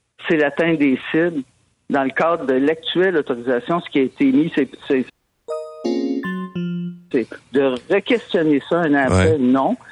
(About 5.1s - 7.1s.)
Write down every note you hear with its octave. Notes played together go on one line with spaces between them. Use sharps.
A#4 D#5 D#6
A#3 C4 C#4 F4 G#4
F#3 C6 A6
F3